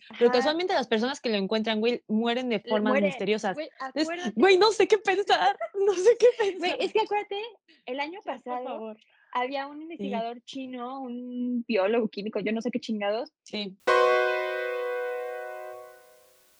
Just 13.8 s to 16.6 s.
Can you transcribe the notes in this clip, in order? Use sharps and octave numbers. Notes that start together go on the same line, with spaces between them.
F#4 B4 C5 D#5 C6 C#6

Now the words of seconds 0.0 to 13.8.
Ajá. Pero casualmente las personas que lo encuentran, güey, mueren de formas misteriosas. Güey, no sé qué pensar. No sé qué pensar. Es que acuérdate, el año pasado había un investigador sí. chino, un biólogo químico, yo no sé qué chingados, sí.